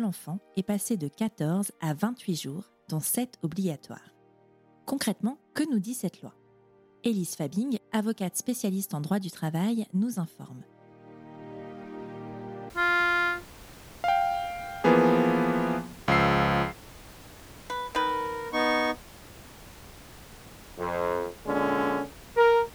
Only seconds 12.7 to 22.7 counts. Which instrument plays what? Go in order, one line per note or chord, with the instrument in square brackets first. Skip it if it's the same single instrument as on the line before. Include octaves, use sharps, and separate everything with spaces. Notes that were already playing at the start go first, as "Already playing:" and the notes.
[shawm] F4
[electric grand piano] F5 G5
E3 F3 A#3 B3 G#4
C#2 F3 E6 C7
[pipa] B4
[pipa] D#3 B4 [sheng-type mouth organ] A#4
[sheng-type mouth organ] B3 D#4 C#6
[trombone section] F2
A#2 D3 G#3 C#4
A#4